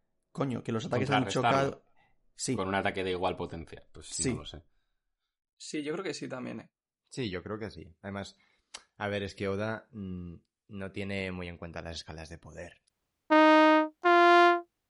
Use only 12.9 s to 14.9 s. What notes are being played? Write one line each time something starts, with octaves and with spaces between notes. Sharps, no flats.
D#4
F4